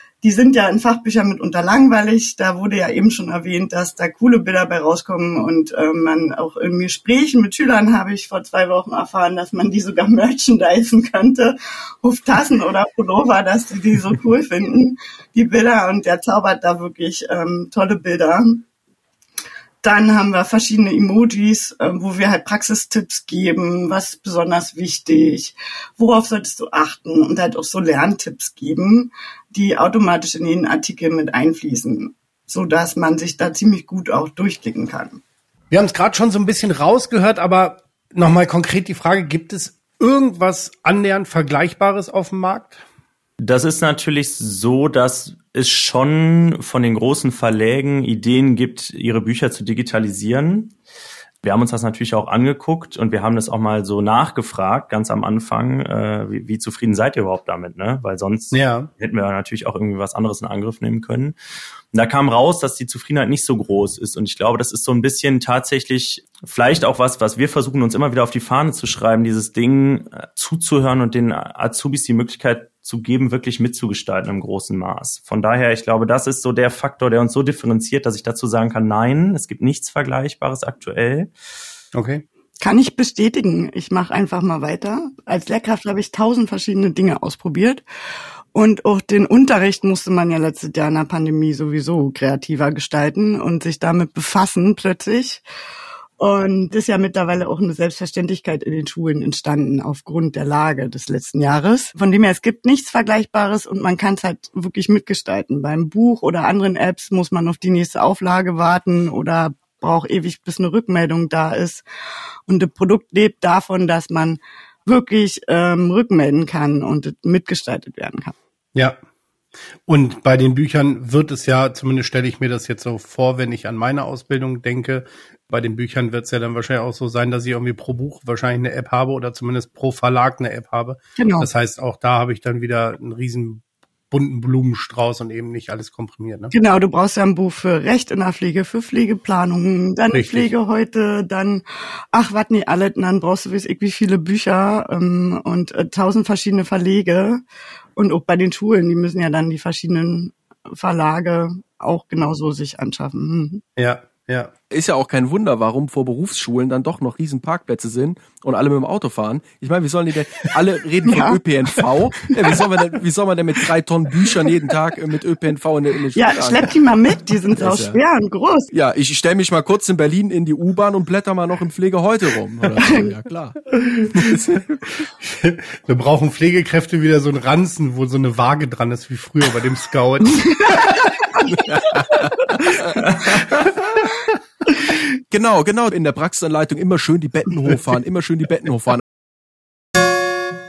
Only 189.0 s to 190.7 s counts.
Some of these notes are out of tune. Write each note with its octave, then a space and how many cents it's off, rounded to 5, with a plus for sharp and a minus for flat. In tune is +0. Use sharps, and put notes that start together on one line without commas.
F4 +45 C#5 +15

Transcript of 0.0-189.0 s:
die sind ja in Fachbüchern mitunter langweilig. Da wurde ja eben schon erwähnt, dass da coole Bilder bei rauskommen und äh, man auch in Gesprächen mit Schülern habe ich vor zwei Wochen erfahren, dass man die sogar merchandisen könnte, auf Tassen oder Pullover, dass die die so cool finden, die Bilder und der zaubert da wirklich ähm, tolle Bilder. Dann haben wir verschiedene Emojis, äh, wo wir halt Praxistipps geben, was ist besonders wichtig, worauf solltest du achten und halt auch so Lerntipps geben, die automatisch in jeden Artikel mit einfließen, so dass man sich da ziemlich gut auch durchklicken kann. Wir haben es gerade schon so ein bisschen rausgehört, aber nochmal konkret die Frage, gibt es irgendwas annähernd Vergleichbares auf dem Markt? Das ist natürlich so, dass es schon von den großen Verlägen Ideen gibt, ihre Bücher zu digitalisieren. Wir haben uns das natürlich auch angeguckt und wir haben das auch mal so nachgefragt, ganz am Anfang, äh, wie, wie zufrieden seid ihr überhaupt damit, ne? Weil sonst ja. hätten wir natürlich auch irgendwie was anderes in Angriff nehmen können. Und da kam raus, dass die Zufriedenheit nicht so groß ist. Und ich glaube, das ist so ein bisschen tatsächlich vielleicht auch was, was wir versuchen, uns immer wieder auf die Fahne zu schreiben, dieses Ding äh, zuzuhören und den Azubis die Möglichkeit zu geben, wirklich mitzugestalten im großen Maß. Von daher, ich glaube, das ist so der Faktor, der uns so differenziert, dass ich dazu sagen kann, nein, es gibt nichts Vergleichbares aktuell. Okay. Kann ich bestätigen. Ich mache einfach mal weiter. Als Lehrkraft habe ich tausend verschiedene Dinge ausprobiert. Und auch den Unterricht musste man ja letztes Jahr in der Pandemie sowieso kreativer gestalten und sich damit befassen plötzlich. Und das ist ja mittlerweile auch eine Selbstverständlichkeit in den Schulen entstanden aufgrund der Lage des letzten Jahres. Von dem her, es gibt nichts Vergleichbares und man kann es halt wirklich mitgestalten. Beim Buch oder anderen Apps muss man auf die nächste Auflage warten oder braucht ewig, bis eine Rückmeldung da ist. Und das Produkt lebt davon, dass man wirklich ähm, rückmelden kann und mitgestaltet werden kann. Ja, und bei den Büchern wird es ja, zumindest stelle ich mir das jetzt so vor, wenn ich an meine Ausbildung denke, bei den Büchern wird es ja dann wahrscheinlich auch so sein, dass ich irgendwie pro Buch wahrscheinlich eine App habe oder zumindest pro Verlag eine App habe. Genau. Das heißt, auch da habe ich dann wieder einen riesen bunten Blumenstrauß und eben nicht alles komprimiert. Ne? Genau, du brauchst ja ein Buch für Recht in der Pflege, für Pflegeplanung, dann Richtig. Pflege heute, dann ach was nicht alles, und dann brauchst du weiß ich wie viele Bücher ähm, und äh, tausend verschiedene Verlege und auch bei den Schulen, die müssen ja dann die verschiedenen Verlage auch genauso sich anschaffen. Hm. Ja, ja. Ist ja auch kein Wunder, warum vor Berufsschulen dann doch noch riesen Parkplätze sind und alle mit dem Auto fahren. Ich meine, wie sollen die denn, alle reden von Ja. ÖPNV. Ja, wie, soll man denn, wie soll man denn mit drei Tonnen Büchern jeden Tag äh, mit ÖPNV in, in den Ja, Schule schlepp die mal mit, die sind auch schwer und groß. Ja, ich stelle mich mal kurz in Berlin in die U-Bahn und blätter mal noch im Pflege heute rum. Oder so. Ja, klar. Wir brauchen Pflegekräfte wieder so ein Ranzen, wo so eine Waage dran ist, wie früher bei dem Scout. Genau, genau. In der Praxisanleitung immer schön die Betten hochfahren, immer schön die Betten hochfahren.